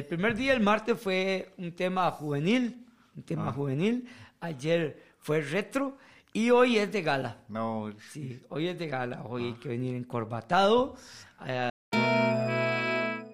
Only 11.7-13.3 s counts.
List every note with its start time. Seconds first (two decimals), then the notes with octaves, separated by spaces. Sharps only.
11.93 B2 A3 A#4 D#7
12.48 E4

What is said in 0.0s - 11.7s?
primer día, el martes, fue un tema juvenil, un tema Ah. juvenil. Ayer fue retro y hoy es de gala. No, Sí, hoy es de gala, hoy hay que venir encorbatado,